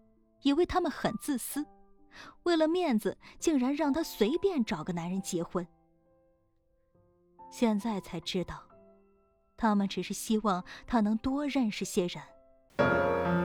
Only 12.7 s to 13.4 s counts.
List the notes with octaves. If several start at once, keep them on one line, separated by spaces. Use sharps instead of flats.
F2 C#3 F3 A#4 C#5
F3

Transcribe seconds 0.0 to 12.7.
以为他们很自私，为了面子竟然让他随便找个男人结婚。现在才知道，他们只是希望他能多认识些人，